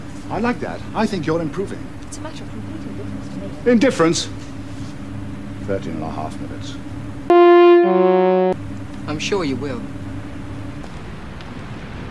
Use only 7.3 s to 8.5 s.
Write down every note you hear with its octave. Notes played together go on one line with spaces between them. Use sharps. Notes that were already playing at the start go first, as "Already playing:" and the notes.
Already playing: F4
F#3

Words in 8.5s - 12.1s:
I'm sure you will.